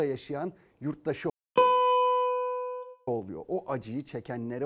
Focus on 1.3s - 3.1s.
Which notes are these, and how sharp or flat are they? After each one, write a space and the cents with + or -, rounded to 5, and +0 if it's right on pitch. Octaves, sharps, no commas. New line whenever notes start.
B4 +20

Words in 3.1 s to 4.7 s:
oluyor. O acıyı çekenlere